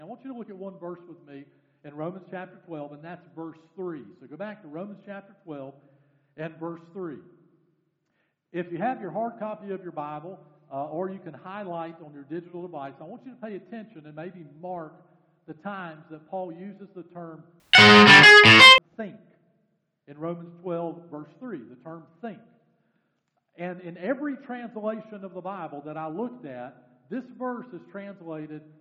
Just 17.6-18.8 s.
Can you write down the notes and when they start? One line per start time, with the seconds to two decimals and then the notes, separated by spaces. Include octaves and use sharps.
17.75 G#3 F#5
18.07 D3 G3
18.23 G#4
18.45 A2
18.60 C5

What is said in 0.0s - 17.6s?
want you to look at one verse with me in Romans chapter 12, and that's verse 3. So go back to Romans chapter 12 and verse 3. If you have your hard copy of your Bible, uh, or you can highlight on your digital device, I want you to pay attention and maybe mark the times that Paul uses the term